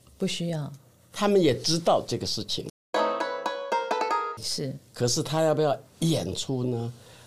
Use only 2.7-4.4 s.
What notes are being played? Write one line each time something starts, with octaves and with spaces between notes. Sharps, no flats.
E3 A3 C4 D#4 B4 C#5
B4 C#5
B4 C#5
A#4 C5
A4 B4
A4
G#4 A#4